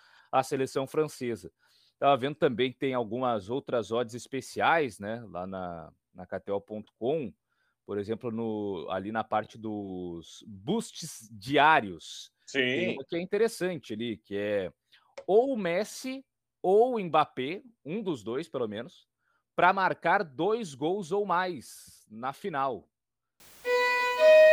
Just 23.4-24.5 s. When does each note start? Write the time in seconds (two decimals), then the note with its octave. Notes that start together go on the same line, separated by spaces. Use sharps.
23.67 B4
24.19 D#5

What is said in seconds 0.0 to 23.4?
a seleção francesa. Estava vendo também que tem algumas outras odds especiais, né? Lá na, na KTO.com, por exemplo, no, ali na parte dos boosts diários. Sim. Tem uma que é interessante ali, que é ou o Messi ou o Mbappé, um dos dois, pelo menos, para marcar dois gols ou mais na final.